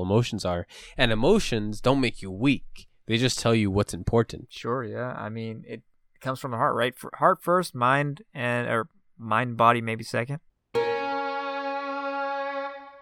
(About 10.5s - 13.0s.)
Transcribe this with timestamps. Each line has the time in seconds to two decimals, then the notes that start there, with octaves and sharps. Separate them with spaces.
10.75 C#4 A#4